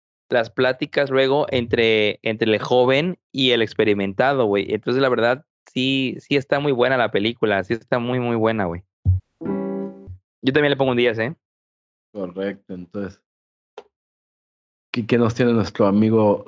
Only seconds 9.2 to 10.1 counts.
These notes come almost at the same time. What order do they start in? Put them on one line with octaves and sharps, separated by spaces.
E3 G3 C#4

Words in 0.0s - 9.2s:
las pláticas luego entre, entre el joven y el experimentado, güey. Entonces, la verdad, sí, sí está muy buena la película, sí está muy, muy buena, güey.